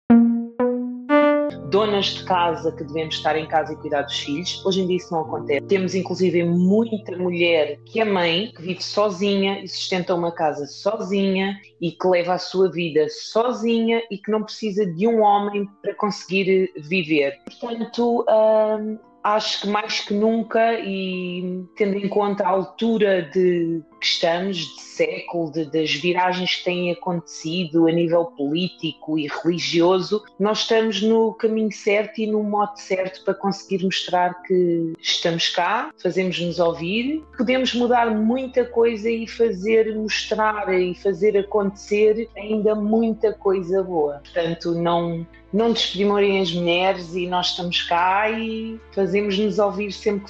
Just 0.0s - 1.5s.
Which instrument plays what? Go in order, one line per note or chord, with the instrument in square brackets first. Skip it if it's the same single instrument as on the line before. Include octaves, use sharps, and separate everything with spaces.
[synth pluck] A#3
B3
[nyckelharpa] D4